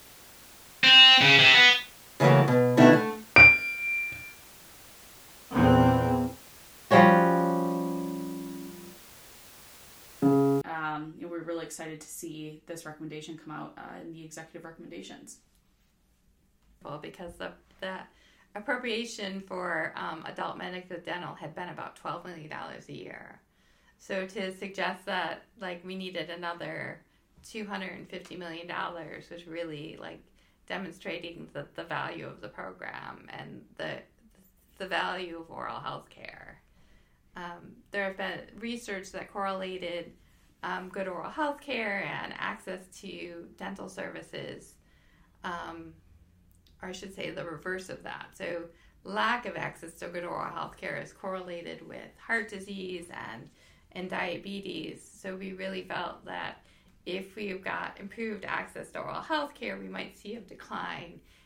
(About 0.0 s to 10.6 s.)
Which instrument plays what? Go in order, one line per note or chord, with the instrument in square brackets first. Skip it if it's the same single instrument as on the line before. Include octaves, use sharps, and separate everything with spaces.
[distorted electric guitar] C4
C#3
C3
B3
[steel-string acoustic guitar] C#3 E3 F#3 A3 A#3
B2
B2 D#3 A3 D4 E4 F#4
A3
[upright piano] D7
[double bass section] E2 A#2 C4
[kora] F3 G3 C#4 F#4
[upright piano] C#3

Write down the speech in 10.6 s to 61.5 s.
Um, you know, we're really excited to see this recommendation come out uh, in the executive recommendations. Well, because the the appropriation for um, adult Medicaid dental had been about twelve million dollars a year. So to suggest that like we needed another two hundred and fifty million dollars was really like demonstrating the, the value of the program and the the value of oral health care. Um, there have been research that correlated um, good oral health care and access to dental services, um, or I should say the reverse of that. So, lack of access to good oral health care is correlated with heart disease and, and diabetes. So, we really felt that if we've got improved access to oral health care, we might see a decline